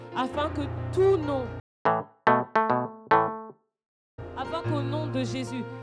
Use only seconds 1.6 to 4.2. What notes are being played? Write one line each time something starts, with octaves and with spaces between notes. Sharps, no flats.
A2 E3
B2 A3
A3
B2
A2 E3 A3